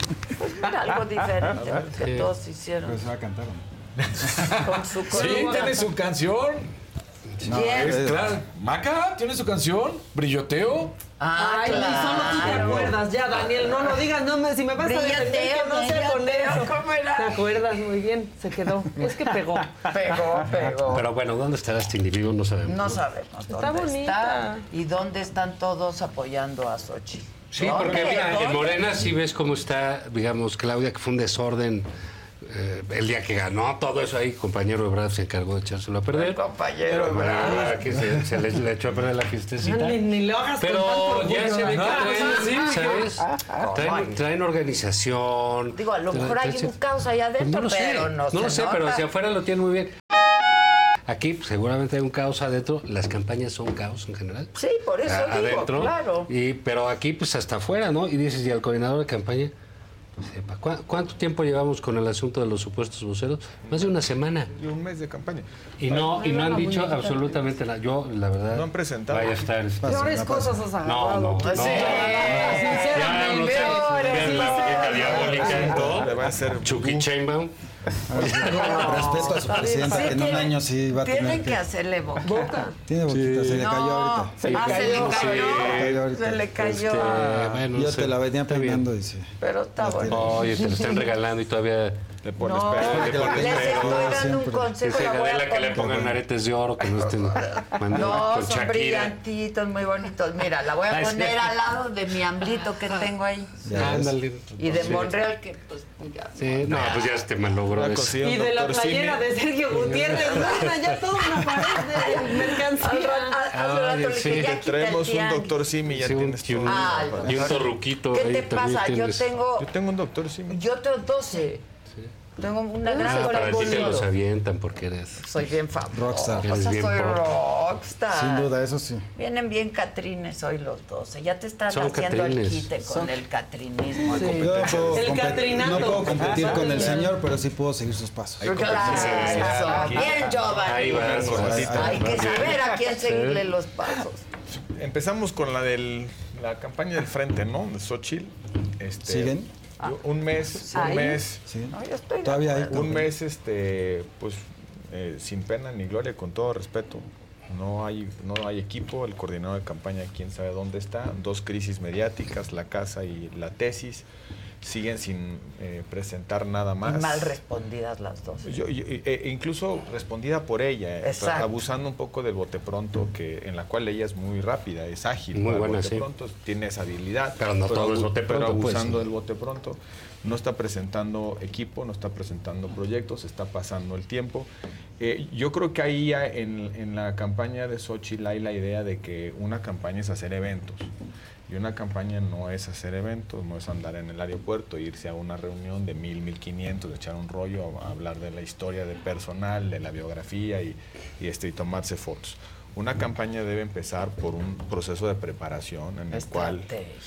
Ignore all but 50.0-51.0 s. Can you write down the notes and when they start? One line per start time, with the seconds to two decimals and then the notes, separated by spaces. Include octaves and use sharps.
50.12 D#5 G#5
50.42 F#5 G#5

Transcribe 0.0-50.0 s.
Era algo diferente que Sí. todos hicieron. Pues va a cantar, ¿o no? Con su Sí, tiene su canción. No, claro. Maca, ¿tiene su canción? Brilloteo. Ah, Ay, ni solo tú te claro. acuerdas. Ya, Daniel, no lo digas. No me, si me vas a defender, que no. ¿cómo era? ¿Te acuerdas? Muy bien, se quedó. Es que pegó. Pegó, pegó. Pero bueno, ¿dónde estará este individuo? No sabemos. No sabemos Está dónde bonita. está y dónde están todos apoyando a Xochitl. Sí, ¿Dónde? porque mira, en. Morena sí ves cómo está, digamos, Claudia, que fue un desorden eh, el día que ganó, todo eso ahí, compañero Ebrard se encargó de echárselo a perder. El compañero Ebrard. que se, se le, le echó a perder la fiestecita. Ni, ni lo hagas Pero con tanto ya se ve que traen, ¿sabes? ¿Cómo? Traen, traen organización. Digo, a lo mejor hay un caos allá Pues adentro, no lo sé, pero no, no se lo sé, pero hacia afuera lo tienen muy bien.